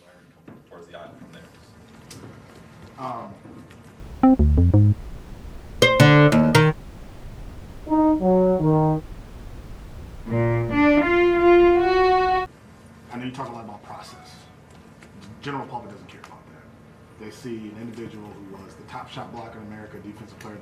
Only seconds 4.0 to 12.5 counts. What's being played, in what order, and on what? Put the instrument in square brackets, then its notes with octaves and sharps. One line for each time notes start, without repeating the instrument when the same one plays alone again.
[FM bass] C4
D2
F2
G#2
[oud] C5
D3
D#2
D#3
[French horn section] D#4
F#3
D#3
[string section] A#2
D4
F4
F4
F#4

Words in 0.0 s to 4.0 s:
towards the aisle from there. Um,